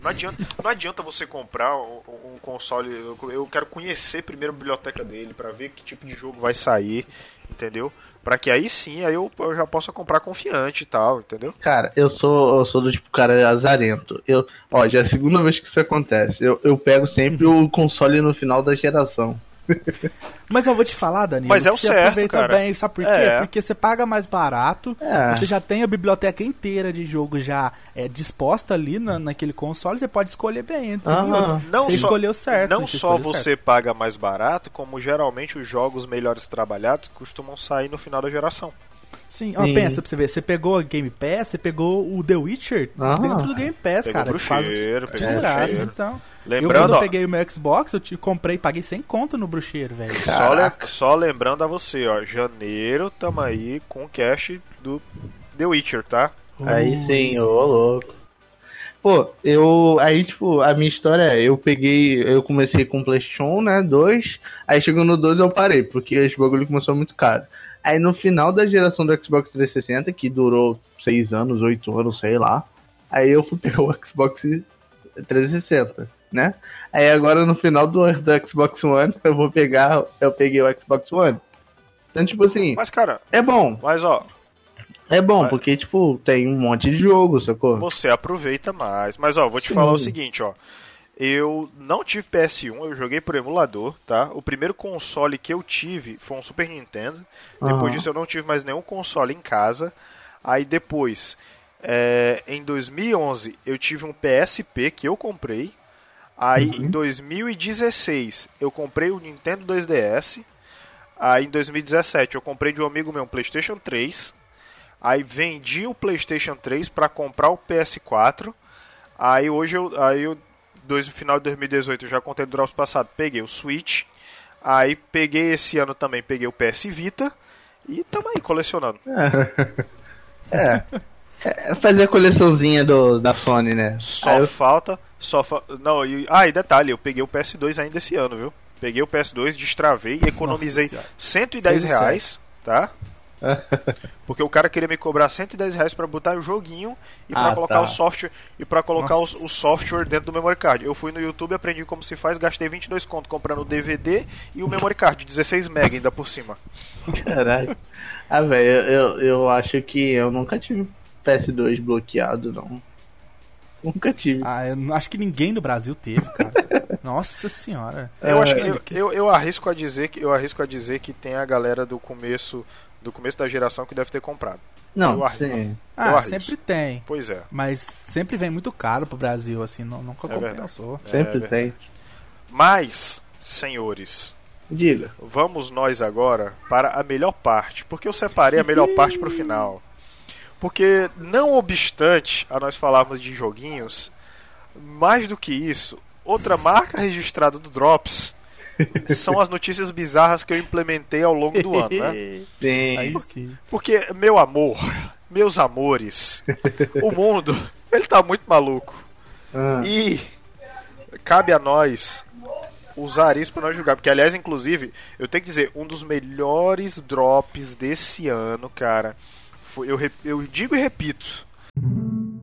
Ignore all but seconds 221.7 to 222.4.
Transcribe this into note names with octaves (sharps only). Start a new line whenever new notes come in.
C#3
B2
G3
A3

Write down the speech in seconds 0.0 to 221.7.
Não adianta, não adianta você comprar um, um console. eu- quero conhecer primeiro a biblioteca dele pra ver que tipo de jogo vai sair, entendeu? Pra que aí sim, aí eu, eu já possa comprar confiante e tal, entendeu? Cara, eu sou, eu sou do tipo cara azarento. Eu, ó, já é a segunda vez que isso acontece. Eu, eu pego sempre o console no final da geração. Mas eu vou te falar, Danilo, Mas é o você certo, aproveita cara. bem, sabe por quê? É. Porque você paga mais barato, É. você já tem a biblioteca inteira de jogo já é, disposta ali na, naquele console, você pode escolher bem entre um. Não você só, escolheu certo. Não? Você só você certo. paga mais barato, como geralmente os jogos melhores trabalhados costumam sair no final da geração. Sim, ó, Sim. pensa pra você ver, você pegou a Game Pass, você pegou o The Witcher Ah. dentro do Game Pass, Pegou cara. Bruxeiro, de pegou graça, Bruxeiro. então. Lembrando, eu quando eu peguei o meu Xbox, eu te comprei, paguei sem conto no bruxeiro, velho. Só, le- só lembrando a você, ó, janeiro tamo aí com o cash do The Witcher, tá? Aí sim, ô louco. Pô, eu. Aí, tipo, a minha história é: eu peguei. Eu comecei com o PlayStation, né? 2. Aí chegou no 2 eu parei, porque esse bagulho começou muito caro. Aí no final da geração do Xbox 360, que durou 6 anos, 8 anos, sei lá. Aí eu fui pegar o Xbox 360, né? Aí agora no final do, do Xbox One, eu vou pegar. Eu peguei o Xbox One. Então, tipo assim, Mas, cara, é bom. mas ó, É bom, porque, tipo, tem um monte de jogo, sacou? você aproveita mais. Mas, ó, vou te Sim. falar o seguinte, ó. Eu não tive PS1, eu joguei por emulador, tá? O primeiro console que eu tive foi um Super Nintendo. Depois Aham. disso eu não tive mais nenhum console em casa. Aí depois, é, em 2011, eu tive um PSP que eu comprei. Aí em 2016 eu comprei o Nintendo 2DS. Aí em 2017 eu comprei de um amigo meu um PlayStation 3. Aí vendi o PlayStation 3 para comprar o PS4. Aí hoje eu, aí eu dois, no final de 2018 eu já contei do Drops passado, peguei o Switch. Aí peguei esse ano também, peguei o PS Vita e tamo aí colecionando. É. É fazer a coleçãozinha do, da Sony, né? Só eu- falta, só fa... não, e, ah, e detalhe, eu peguei o PS2 ainda esse ano, viu? Peguei o PS2, destravei e economizei Senhora. 110 Fez o reais, tá? Porque o cara queria me cobrar 110 reais pra botar o joguinho e pra Ah, colocar tá. o software e para colocar o, o software dentro do memory card. Eu fui no YouTube, aprendi como se faz, gastei 22 conto comprando o DVD e o memory card, 16 MB ainda por cima. Caralho. Ah, velho, eu, eu, acho que eu nunca tive PS2 bloqueado, não. Nunca tive. Ah, eu acho que ninguém no Brasil teve, cara. Nossa senhora. Eu É, acho que eu, eu, eu arrisco a dizer que eu arrisco a dizer que tem a galera do começo do começo da geração que deve ter comprado. Não, eu arrisco. sim. Ah, arrisco. sempre tem. Pois é. Mas sempre vem muito caro pro Brasil, assim, não, nunca É compensou. Sempre É, tem. Mas, senhores, Diga. vamos nós agora para a melhor parte, porque eu separei a melhor parte pro final. Porque não obstante a nós falarmos de joguinhos, mais do que isso, outra marca registrada do Drops são as notícias bizarras que eu implementei ao longo do ano, né? Sim. Sim. Porque, meu amor, meus amores, o mundo, ele tá muito maluco. Ah, E cabe a nós usar isso para nós julgar. Porque, aliás, inclusive, eu tenho que dizer, um dos melhores drops desse ano, cara, foi, eu, eu digo e repito,